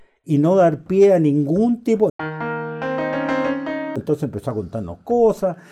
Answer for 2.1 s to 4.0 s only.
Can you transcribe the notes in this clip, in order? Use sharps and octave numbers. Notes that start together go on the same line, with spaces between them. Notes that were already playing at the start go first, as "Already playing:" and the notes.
D#3
A#3
C4
D#4
C#4
C4
C#4
D#4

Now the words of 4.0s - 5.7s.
Entonces empezó a contarnos cosas,